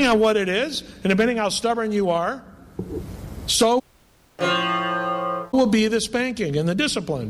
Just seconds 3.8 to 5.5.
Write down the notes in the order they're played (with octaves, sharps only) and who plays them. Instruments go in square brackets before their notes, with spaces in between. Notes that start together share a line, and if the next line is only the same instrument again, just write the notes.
[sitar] A2 F3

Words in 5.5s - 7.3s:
will be the spanking and the discipline,